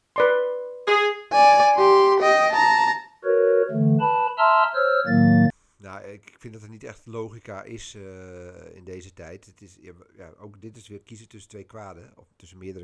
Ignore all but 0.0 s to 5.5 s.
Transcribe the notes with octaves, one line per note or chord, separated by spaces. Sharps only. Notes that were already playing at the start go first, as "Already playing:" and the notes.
B4 D5 C6
G#4
D5 G#5
G4 C6
D#5 G5
A5 A#5
F#4 A#4 B4 C#5
D3 E3 A3
B4 A5 B5
E5 A5 A#5 C6 E6 F6
C5 C#5 E6 F6
A2 D#3 F#3 A#3 A6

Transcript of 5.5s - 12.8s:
nou, ik vind dat er niet echt logica is eh, in deze tijd. Het is, ja, ja, ook dit is weer kiezen tussen twee kwaden, of tussen meerdere